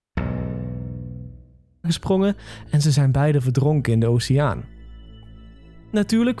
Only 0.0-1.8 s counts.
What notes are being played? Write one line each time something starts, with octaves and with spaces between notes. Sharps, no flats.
B1 E2 G#2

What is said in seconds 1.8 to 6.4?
gesprongen en ze zijn beide verdronken in de oceaan. Natuurlijk